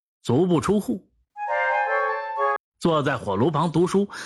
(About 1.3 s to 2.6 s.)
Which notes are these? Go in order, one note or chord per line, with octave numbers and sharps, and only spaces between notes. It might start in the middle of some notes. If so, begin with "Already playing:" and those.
G#5
C5 D5 F5 A#5
C5 G5 G#5
A4 C5 C#5 G5
A5
G#4 C#5 F5 C#6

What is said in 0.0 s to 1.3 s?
足不出户，